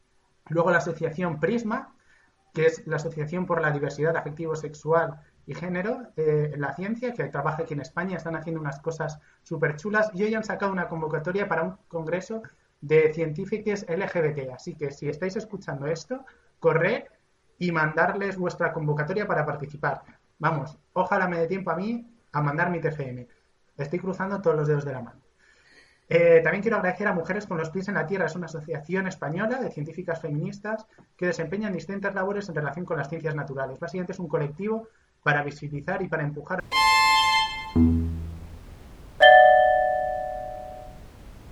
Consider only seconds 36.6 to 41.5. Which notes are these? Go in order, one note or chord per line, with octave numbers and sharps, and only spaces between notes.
A5 C6
E2
D5 D#5 F#5 A6 G7